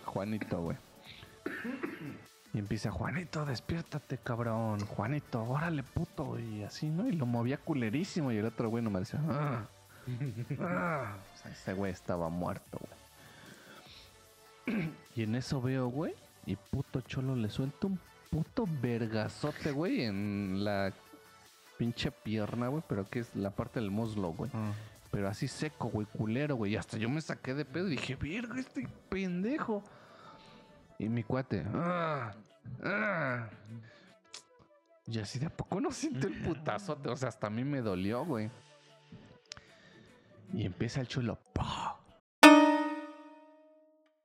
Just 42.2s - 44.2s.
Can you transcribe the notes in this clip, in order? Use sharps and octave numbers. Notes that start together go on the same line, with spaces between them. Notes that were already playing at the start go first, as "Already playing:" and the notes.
D4 D#4 D#5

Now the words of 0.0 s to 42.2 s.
Juanito, güey. Y empieza, Juanito, despiértate, cabrón. Juanito, órale, puto. Y así, ¿no? Y lo movía culerísimo. Y el otro güey no me decía, "Ah, ah". O sea, ese güey estaba muerto, güey. Y en eso veo, güey. Y puto cholo le suelta un puto vergazote, güey, en la pinche pierna, güey. Pero que es la parte del muslo, güey. Pero así seco, güey, culero, güey. Y hasta yo me saqué de pedo y dije, verga, este pendejo. Y mi cuate, ¡ah! ¡ah! Y así de a poco no siento el putazote. O sea, hasta a mí me dolió, güey. Y empieza el chulo, ¡pa!